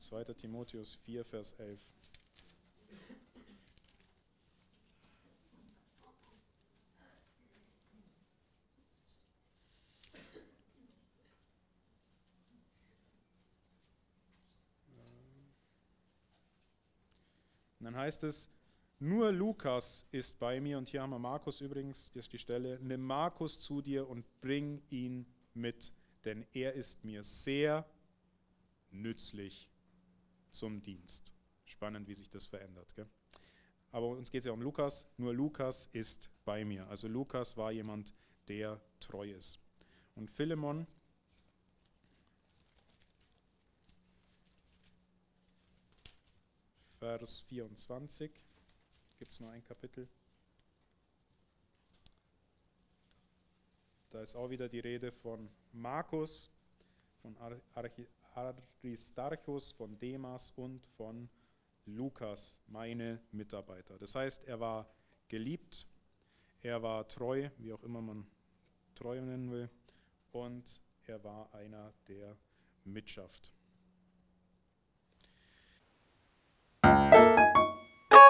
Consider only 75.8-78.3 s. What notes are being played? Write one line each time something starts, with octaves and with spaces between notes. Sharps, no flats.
C#2
A#3 A4 E5
G#5
C#6
C#5 D#5 G#5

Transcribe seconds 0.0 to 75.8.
2. Timotheus 4, Vers 11. dann heißt es, nur Lukas ist bei mir, und hier haben wir Markus übrigens, das ist die Stelle, nimm Markus zu dir und bring ihn mit, denn er ist mir sehr nützlich zum Dienst. Spannend, wie sich das verändert. Gell? Aber uns geht es ja um Lukas, nur Lukas ist bei mir. Also Lukas war jemand, der treu ist. Und Philemon Vers 24. Gibt es noch ein Kapitel? Da ist auch wieder die Rede von Markus, von Aristarchus, von Demas und von Lukas, meine Mitarbeiter. Das heißt, er war geliebt, er war treu, wie auch immer man treu nennen will, und er war einer der Mitschaft.